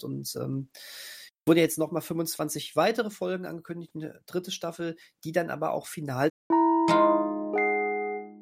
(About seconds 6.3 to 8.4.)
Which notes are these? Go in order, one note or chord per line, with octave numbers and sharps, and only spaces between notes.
E4 A#5
G#3 D#4 F4
G#4 F#5 C7